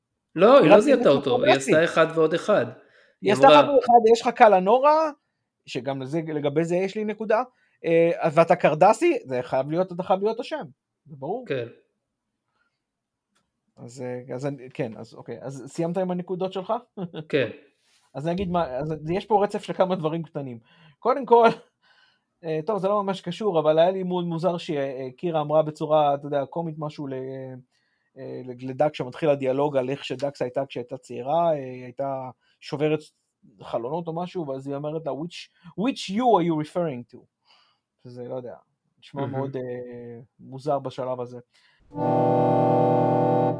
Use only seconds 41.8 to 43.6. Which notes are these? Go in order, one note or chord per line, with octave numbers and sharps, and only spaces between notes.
B2 D#3 E3 D4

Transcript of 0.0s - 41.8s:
לא, היא לא זיהתה אותו, היא עשתה אחד ועוד אחד. עשתה אמרה- אחד יש לך קלה נורה, שגם לזה, לגבי זה יש לי נקודה, אה, ואתה קרדסי, זה חייב להיות, אתה חייב להיות השם, זה ברור. כן. אז, אה, אז כן, אז אוקיי, אז סיימת עם הנקודות שלך? כן. אז אני אגיד מה, אז יש פה רצף של כמה דברים קטנים. קודם כל, אה, טוב, זה לא ממש קשור, אבל היה לי מאוד מוזר שקירה אמרה בצורה, אתה יודע, קומית משהו ל- אה, לדק, שמתחיל הדיאלוג על איך שדקס הייתה כשהייתה צעירה, היא הייתה שוברת חלונות או משהו, ואז היא אומרת לה, which, which you are you referring to? שזה, לא יודע, נשמע מהמם. מאוד אה, מוזר בשלב הזה.